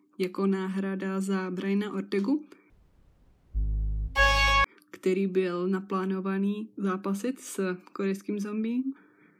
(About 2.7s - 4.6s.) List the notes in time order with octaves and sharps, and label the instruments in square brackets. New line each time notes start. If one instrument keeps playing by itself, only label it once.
[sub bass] G#1
[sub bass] G#1 [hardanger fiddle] C#5 [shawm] G#5